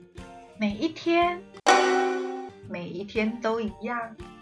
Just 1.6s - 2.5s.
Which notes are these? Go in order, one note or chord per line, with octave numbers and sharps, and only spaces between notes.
C4 F#4 G4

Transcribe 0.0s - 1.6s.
”每一天。